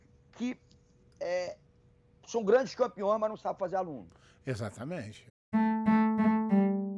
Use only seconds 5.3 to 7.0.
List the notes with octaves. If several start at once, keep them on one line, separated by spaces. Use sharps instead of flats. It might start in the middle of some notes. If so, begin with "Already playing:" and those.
A3
A3
A3
G3